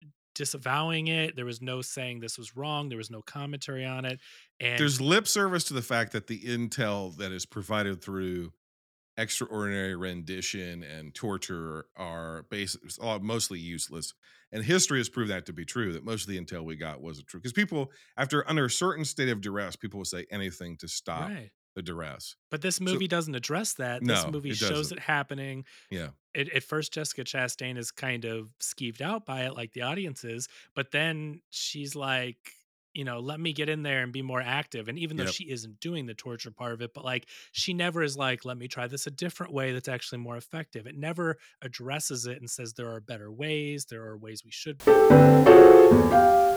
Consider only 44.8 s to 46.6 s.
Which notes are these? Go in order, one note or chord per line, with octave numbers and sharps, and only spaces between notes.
G4 A4
D3 C4 B4
F4 F#4 G#4 A4 C5 C#5
E2
G4 F5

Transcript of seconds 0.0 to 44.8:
disavowing it there was no saying this was wrong there was no commentary on it and There's lip service to the fact that the intel that is provided through extraordinary rendition and torture are bas- are mostly useless. And history has proved that to be true, that most of the intel we got wasn't true. Because people, after under a certain state of duress, people will say anything to stop right the duress. but this movie doesn't address that this No, movie it shows doesn't. it happening Yeah. at, at first Jessica Chastain is kind of skeeved out by it, like the audience is, but then she's like, you know, let me get in there and be more active. And even though Yep. she isn't doing the torture part of it, but like she never is like, let me try this a different way that's actually more effective. It never addresses it and says there are better ways, there are ways we should